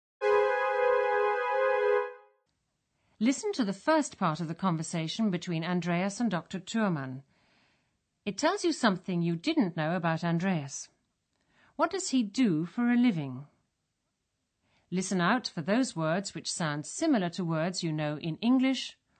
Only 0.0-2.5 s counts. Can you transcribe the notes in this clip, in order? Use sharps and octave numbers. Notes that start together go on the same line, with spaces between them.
G#4 B4 C5 G#5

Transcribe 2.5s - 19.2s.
Listen to the first part of the conversation between Andreas and Dr. Thürmann. It tells you something you didn't know about Andreas. What does he do for a living? Listen out for those words which sound similar to words you know in English